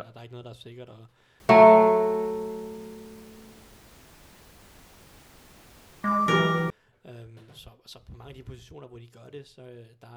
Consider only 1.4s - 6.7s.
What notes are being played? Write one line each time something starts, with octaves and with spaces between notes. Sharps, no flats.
F#3 A3
G#3 D6
E3 F#3 G4 A#4